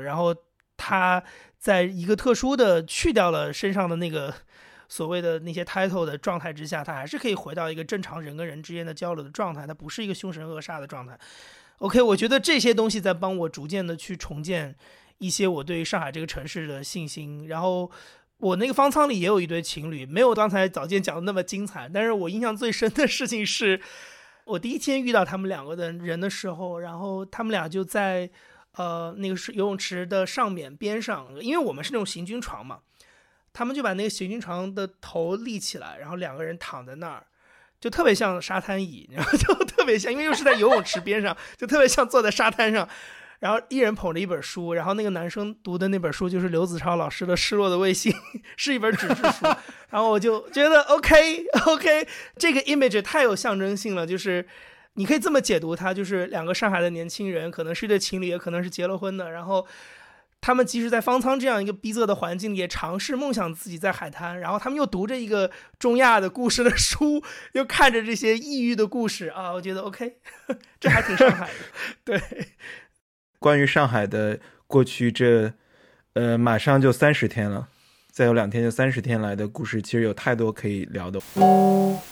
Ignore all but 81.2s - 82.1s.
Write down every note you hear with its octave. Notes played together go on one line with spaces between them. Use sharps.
D#3 G3 C#5 F#5